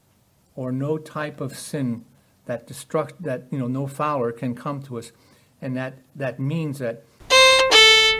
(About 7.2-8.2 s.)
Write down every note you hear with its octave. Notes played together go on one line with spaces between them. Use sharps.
C5
A4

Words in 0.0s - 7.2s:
or no type of sin that destruct that you know no fowler can come to us and that that means that